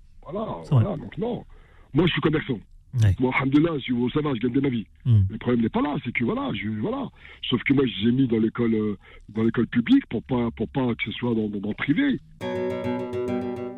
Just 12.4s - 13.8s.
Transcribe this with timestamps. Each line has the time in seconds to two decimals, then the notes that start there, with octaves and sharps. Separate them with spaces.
12.41 B2 F#3
12.55 B2
12.70 B2
12.84 B2
12.99 B2
13.13 B2
13.28 B2 G3
13.41 B2
13.56 B2